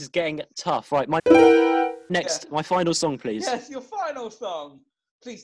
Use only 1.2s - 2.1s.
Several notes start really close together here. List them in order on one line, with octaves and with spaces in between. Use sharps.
B4 E4 G5 A#4 F#5